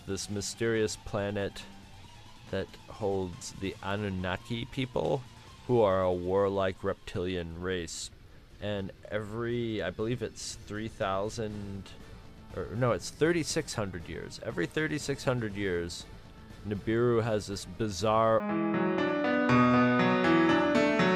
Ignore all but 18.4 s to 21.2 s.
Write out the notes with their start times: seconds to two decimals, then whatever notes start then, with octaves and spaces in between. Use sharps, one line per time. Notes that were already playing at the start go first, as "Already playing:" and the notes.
Already playing: G#3
18.49 E3
18.74 F#3
18.98 D4
19.24 B3
19.49 B2
19.74 B3
19.99 F#3
20.24 E3
20.49 D4
20.75 A3
20.99 F#3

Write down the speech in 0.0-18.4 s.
this mysterious planet that holds the Anunnaki people, who are a warlike reptilian race. And every, I believe it's 3,000 or no, it's 3,600 years. Every 3,600 years, Nibiru has this bizarre